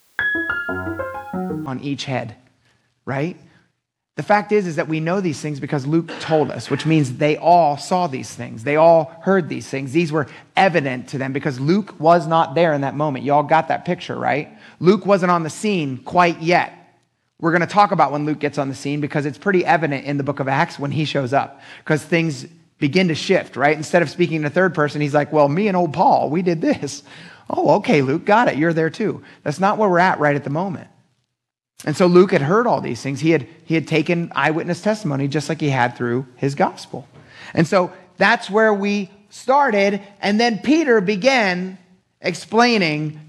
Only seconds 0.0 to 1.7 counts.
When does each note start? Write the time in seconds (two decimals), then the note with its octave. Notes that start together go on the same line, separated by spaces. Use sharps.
0.19 G#6
0.35 E4
0.50 F6
0.69 F#2
0.86 E4
0.99 C5
1.14 G#5
1.33 F#3
1.50 D#3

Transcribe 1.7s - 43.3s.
on each head, right? The fact is, is that we know these things because Luke told us, which means they all saw these things. They all heard these things. These were evident to them because Luke was not there in that moment. You all got that picture, right? Luke wasn't on the scene quite yet. We're going to talk about when Luke gets on the scene because it's pretty evident in the book of Acts when he shows up because things begin to shift, right? Instead of speaking in the third person, he's like, well, me and old Paul, we did this. Oh, okay, Luke, got it. You're there too. That's not where we're at right at the moment. And so Luke had heard all these things. He had, he had taken eyewitness testimony just like he had through his gospel. And so that's where we started. And then Peter began explaining